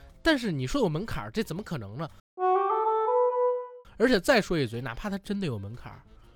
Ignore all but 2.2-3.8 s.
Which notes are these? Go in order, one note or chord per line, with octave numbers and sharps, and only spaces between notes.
F#4
G4
A4
A4
B4
B4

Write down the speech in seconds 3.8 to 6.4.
而且再说一嘴，哪怕它真的有门槛，